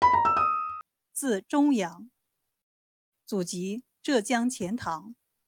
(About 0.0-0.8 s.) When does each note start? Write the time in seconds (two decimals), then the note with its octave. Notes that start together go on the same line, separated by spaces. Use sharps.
0.02 B5
0.13 A#5
0.25 E6
0.37 D#6